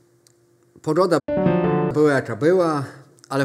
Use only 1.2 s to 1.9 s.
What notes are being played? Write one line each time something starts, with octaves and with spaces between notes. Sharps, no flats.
D4
F#3
F3
D3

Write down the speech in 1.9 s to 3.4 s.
była jaka była, ale